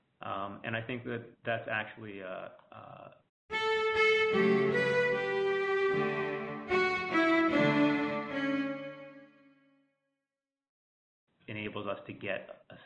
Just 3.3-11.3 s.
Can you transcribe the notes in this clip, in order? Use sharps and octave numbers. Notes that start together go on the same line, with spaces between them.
A4
A4
C#3 F#3 A3 G4
B4
G4
D3 A3
F#4
E4
D3 A3 D4
C#4